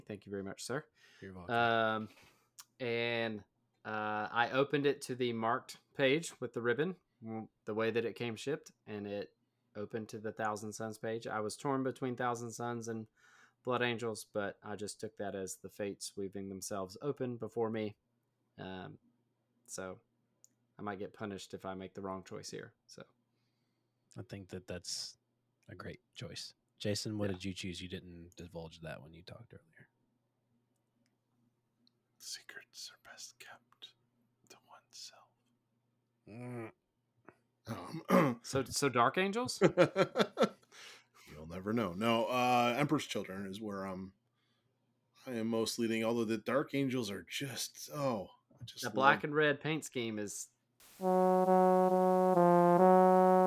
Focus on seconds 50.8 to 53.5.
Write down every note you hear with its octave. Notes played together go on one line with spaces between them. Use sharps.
F#3
F#3
F#3
F3
F#3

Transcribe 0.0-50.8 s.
Thank you very much, sir. You're welcome. Um, and uh, I opened it to the marked page with the ribbon, mm, the way that it came shipped, and it opened to the Thousand Suns page. I was torn between Thousand Suns and Blood Angels, but I just took that as the fates weaving themselves open before me. Um, so I might get punished if I make the wrong choice here. So I think that that's a great choice. Jason, what Yeah. did you choose? You didn't divulge that when you talked earlier. Secrets are best kept to oneself. Mm. Um, so so Dark Angels. You'll never know. No, uh Emperor's Children is where I'm I am most leading, although the Dark Angels are just oh I just the black love- and red paint scheme is